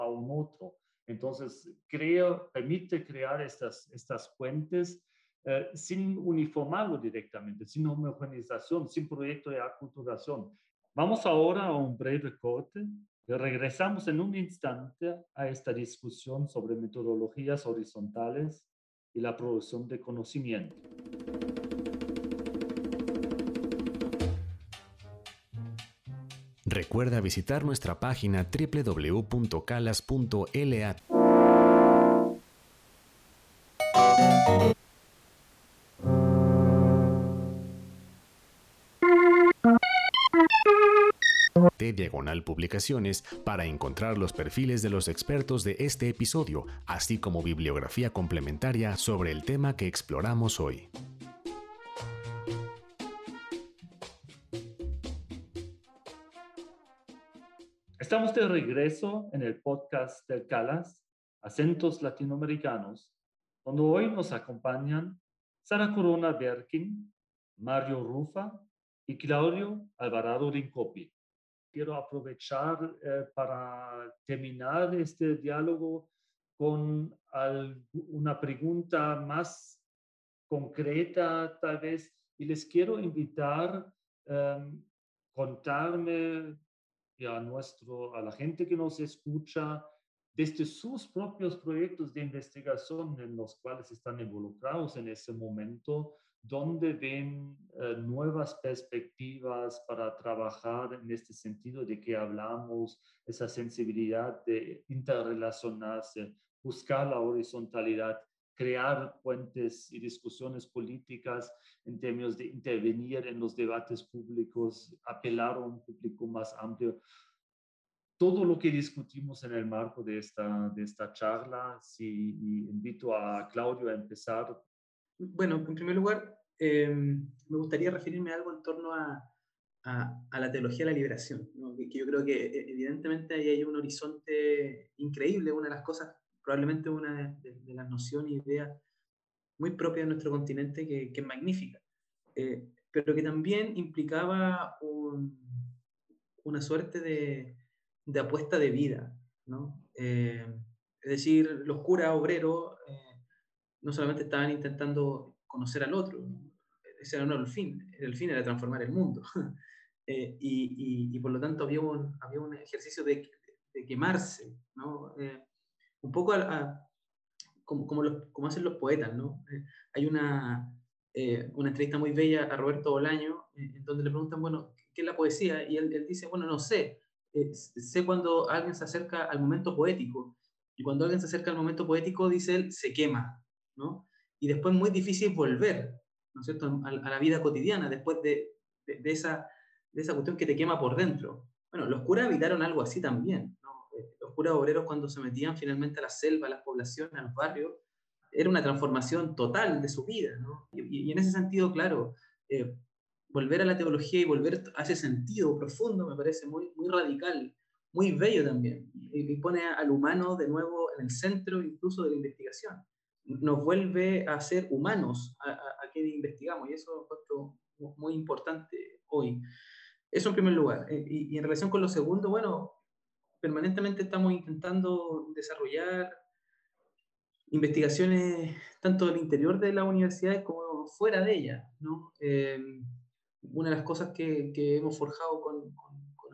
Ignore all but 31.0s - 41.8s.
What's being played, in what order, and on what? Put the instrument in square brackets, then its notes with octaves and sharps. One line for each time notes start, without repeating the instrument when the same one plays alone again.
[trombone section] F3 A#3 C4 D4 E4 F4
[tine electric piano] D#5 [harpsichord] F#5
[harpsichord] G2 B2 E4 [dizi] F#5 [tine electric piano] C6 D6
[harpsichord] C3 D4 [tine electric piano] F#3 B3
[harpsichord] D5 F5
[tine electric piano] G2 D#5 A#5 [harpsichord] F#3 A#3
[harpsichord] C2 F#2 A3
[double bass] F#2 C3
[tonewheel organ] F4
A#3
F#5
C6
E4
A5
G#4
A#6
F3